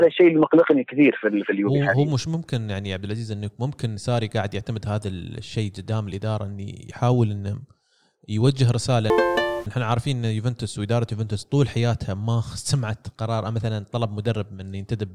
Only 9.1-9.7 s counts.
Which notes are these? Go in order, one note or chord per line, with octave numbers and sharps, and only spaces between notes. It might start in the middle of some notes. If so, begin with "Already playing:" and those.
Already playing: F4 A4
C5
D5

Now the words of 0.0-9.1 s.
هذا الشيء اللي مقلقني كثير في في اليوم هو, هو مش ممكن يعني عبد العزيز انه ممكن ساري قاعد يعتمد هذا الشيء قدام الإدارة إنه يحاول إنه يوجه رسالة.